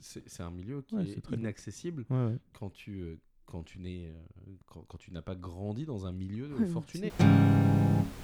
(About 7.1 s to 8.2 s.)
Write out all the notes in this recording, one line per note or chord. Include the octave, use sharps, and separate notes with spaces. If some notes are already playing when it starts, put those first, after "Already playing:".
G#2 C#3 E3 G3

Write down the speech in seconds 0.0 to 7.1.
C'est un milieu qui Ouais, est, inaccessible Ouais, ouais. quand tu, euh, quand tu n'es, euh, quand, quand tu n'as pas grandi dans un milieu Ouais, fortuné.